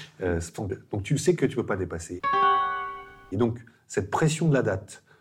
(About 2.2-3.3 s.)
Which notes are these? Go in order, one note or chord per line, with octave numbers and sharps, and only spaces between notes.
C#5
G4
F#5